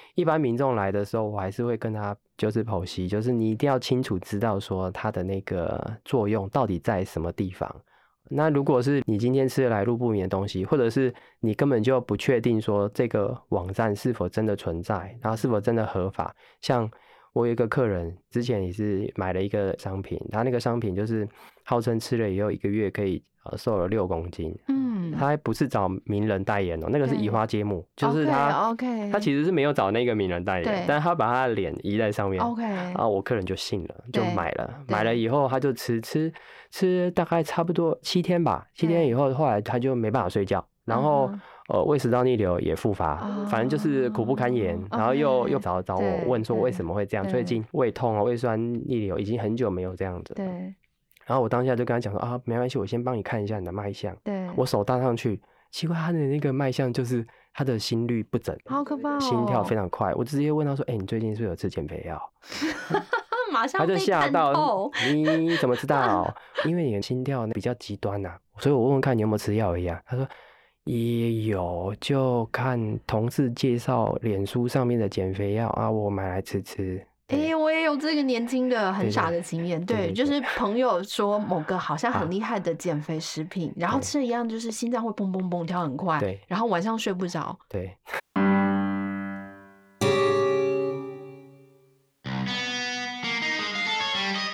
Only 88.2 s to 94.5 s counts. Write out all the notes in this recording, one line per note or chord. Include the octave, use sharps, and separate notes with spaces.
G2
C#3 G4
C2
B3
A#3
D#4
G#3
F5
A4
C#5
G3
D#5